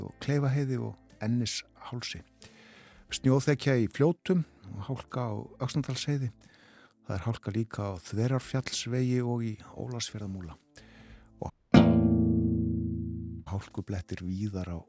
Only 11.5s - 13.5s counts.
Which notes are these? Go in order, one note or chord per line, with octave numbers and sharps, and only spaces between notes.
E2 A2 A#3